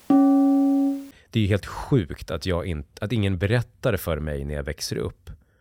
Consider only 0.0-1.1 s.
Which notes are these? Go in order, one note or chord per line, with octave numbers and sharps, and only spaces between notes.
C#4